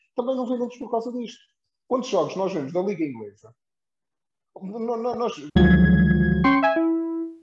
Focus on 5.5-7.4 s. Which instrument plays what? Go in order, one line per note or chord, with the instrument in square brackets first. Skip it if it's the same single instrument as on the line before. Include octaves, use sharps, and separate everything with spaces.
[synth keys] D2 D#3 F3 F#3 G#3 G#6
C#4 G5 C6 C#6
E5 G#5
E4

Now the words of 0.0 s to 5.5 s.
também não vendemos por causa disto. Quantos jogos nós vemos da Liga Inglesa? Nós,